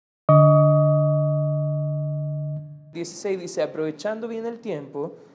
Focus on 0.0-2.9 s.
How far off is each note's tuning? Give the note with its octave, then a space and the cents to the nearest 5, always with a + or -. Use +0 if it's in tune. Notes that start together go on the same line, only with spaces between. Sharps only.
D3 +0 D#5 +10 C#6 +40